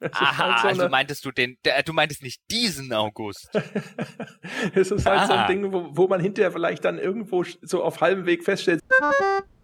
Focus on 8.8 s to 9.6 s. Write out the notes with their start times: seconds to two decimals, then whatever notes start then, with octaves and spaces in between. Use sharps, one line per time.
8.91 C5
9.01 D4
9.11 C#5
9.20 G4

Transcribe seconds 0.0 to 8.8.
aha, halt so also meintest du den, du meintest nicht diesen August. es ist halt aha. so ein Ding, wo, wo man hinterher vielleicht dann irgendwo so auf halbem Weg feststellt,